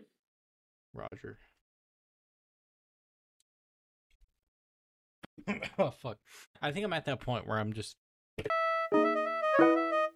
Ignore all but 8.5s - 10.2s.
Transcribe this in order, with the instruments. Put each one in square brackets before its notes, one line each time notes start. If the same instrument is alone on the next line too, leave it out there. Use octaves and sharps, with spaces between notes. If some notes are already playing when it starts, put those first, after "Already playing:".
Already playing: [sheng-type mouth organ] E5
[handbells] A#3 D#4 G#4 [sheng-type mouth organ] D#5
[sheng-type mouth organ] E5
D#5
E5
D#5
C#5
[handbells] E4 B4 F#5 [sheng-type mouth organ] D#5
[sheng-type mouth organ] E5
D#5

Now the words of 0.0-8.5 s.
Roger. oh fuck! I think I'm at that point where I'm just